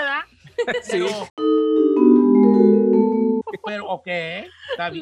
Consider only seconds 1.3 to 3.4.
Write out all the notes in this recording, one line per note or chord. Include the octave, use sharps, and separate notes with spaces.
D#4 A4
D#4
D4 G4
B3 F#4
G#3 G4
G#3
A#4
F#4 A4
B3
A3
A3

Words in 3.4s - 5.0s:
pero ok. Está bien.